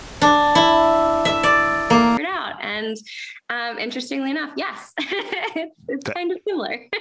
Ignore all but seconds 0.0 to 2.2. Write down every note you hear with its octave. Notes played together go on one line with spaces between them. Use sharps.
D4
E4
E5
D5
A#3